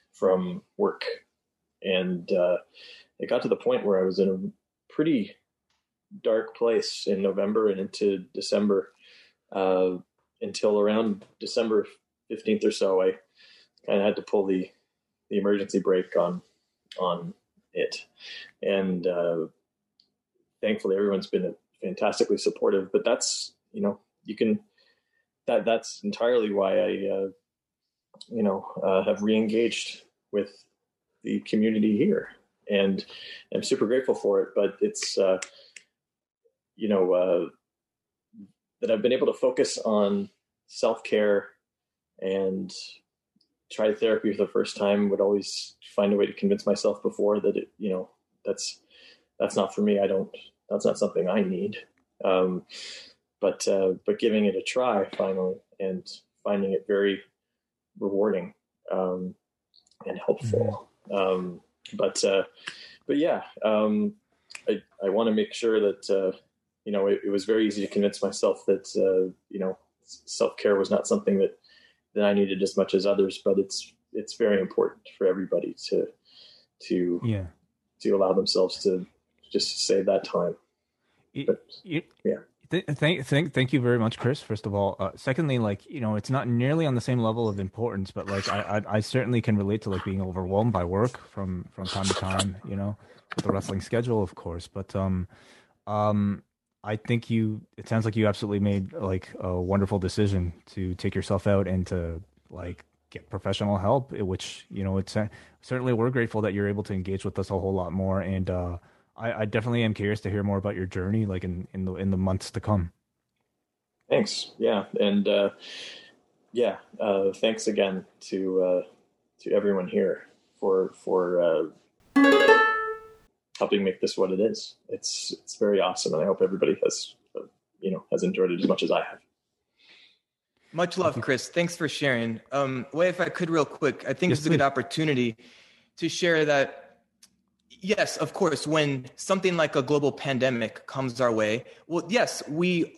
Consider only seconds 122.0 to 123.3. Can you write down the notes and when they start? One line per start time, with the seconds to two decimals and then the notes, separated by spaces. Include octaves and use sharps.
122.16 C#4
122.24 C#5
122.32 G#4
122.40 C#5
122.48 A4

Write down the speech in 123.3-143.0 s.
helping make this what it is. It's it's very awesome, and I hope everybody has you know has enjoyed it as much as I have. Much love, Chris. Thanks for sharing. Um, Wai, if I could, real quick, I think yes, it's a good opportunity to share that. Yes, of course, when something like a global pandemic comes our way, well, yes, we